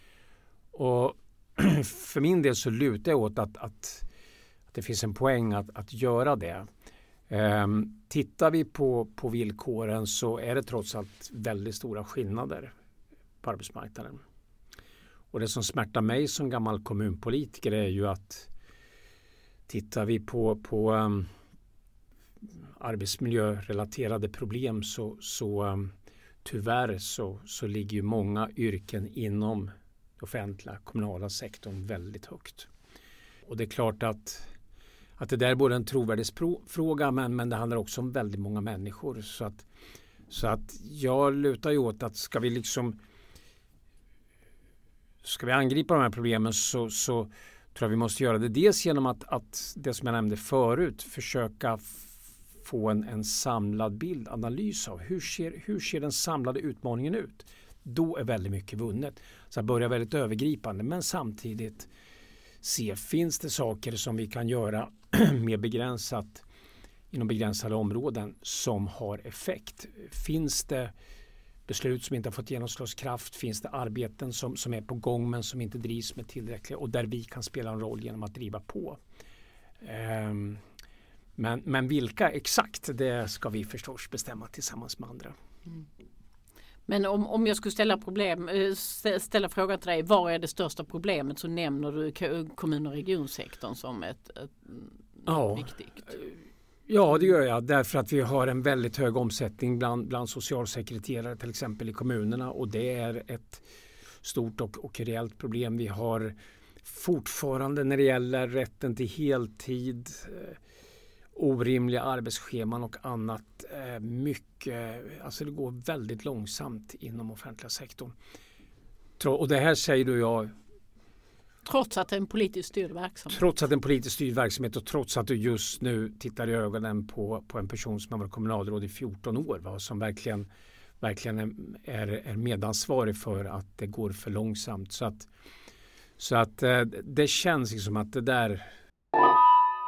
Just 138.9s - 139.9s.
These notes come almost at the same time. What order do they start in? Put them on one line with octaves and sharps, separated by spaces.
A5 B5 D#6